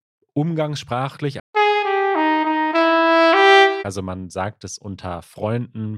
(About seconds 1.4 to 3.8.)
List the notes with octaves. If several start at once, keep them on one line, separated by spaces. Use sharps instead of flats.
G#4
G4
D#4
D#4
E4
G4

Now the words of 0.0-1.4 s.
umgangssprachlich,